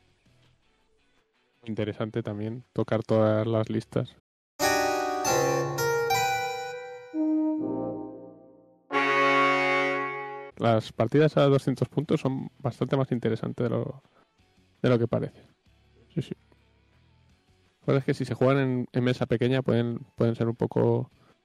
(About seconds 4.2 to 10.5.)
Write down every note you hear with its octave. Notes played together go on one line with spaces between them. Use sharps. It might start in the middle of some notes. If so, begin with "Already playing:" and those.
D4 D#4 F#4 G4 G#5
C#2 C4 C#4 A5
A#4
B4 G5
D#4
A#1 C3
C#3 C#4 F#4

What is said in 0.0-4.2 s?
Interesante también tocar todas las listas.